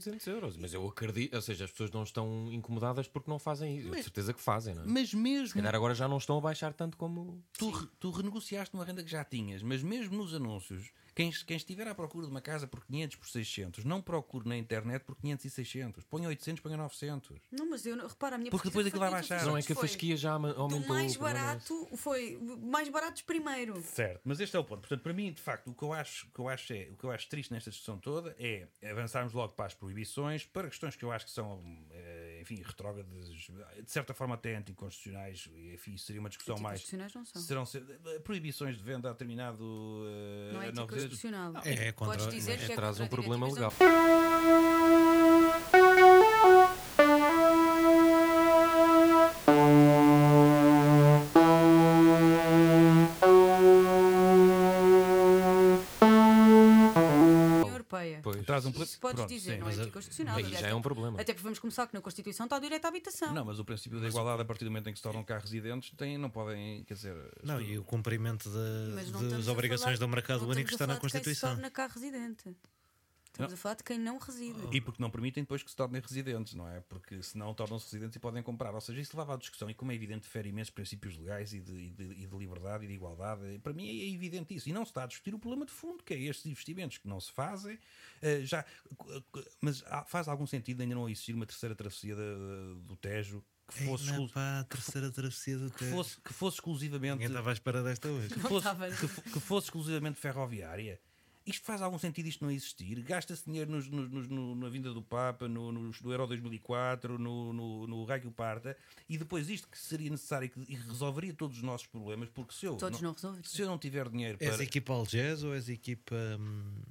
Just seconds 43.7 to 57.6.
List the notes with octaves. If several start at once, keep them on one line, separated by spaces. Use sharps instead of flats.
F#4
E4
F#4
F#4
A4
F#4
D4
E4
D3
E3
F#3
A3
E3
D3
E3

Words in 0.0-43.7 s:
200 euros. Mas eu acredito, ou seja, as pessoas não estão incomodadas porque não fazem isso. Eu de certeza que fazem, não é? Mas Se mesmo calhar agora já não estão a baixar tanto como. tu, re- tu renegociaste uma renda que já tinhas, mas mesmo nos anúncios, quem, quem estiver à procura de uma casa por 500, por 600, não procure na internet por 500 e 600. Ponha 800, ponha 900. Não, mas eu não, repara, a minha Porque depois aquilo vai baixar. Não é que a fasquia já aumentou. Do mais o é esse. barato foi mais baratos primeiro. Certo, mas este é o ponto. Portanto, para mim, de facto, o que eu acho, que eu acho, é, o que eu acho triste nesta discussão toda é avançarmos logo para as proibições, para questões que eu acho que são, eh, enfim, retrógradas, de certa forma até anticonstitucionais, e, enfim, isso seria uma discussão mais. Anticonstitucionais não são. Serão ser- eh, proibições de venda a determinado. eh, Não é anticonstitucional. É, é contra- Podes dizer é, que é traz um contra problema diretivas da legal.